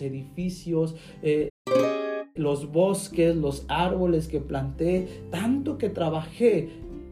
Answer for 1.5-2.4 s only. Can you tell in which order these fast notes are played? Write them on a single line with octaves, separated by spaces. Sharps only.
G4 C5 C#4 G#4 D#5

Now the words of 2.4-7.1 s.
los bosques, los árboles que planté, tanto que trabajé,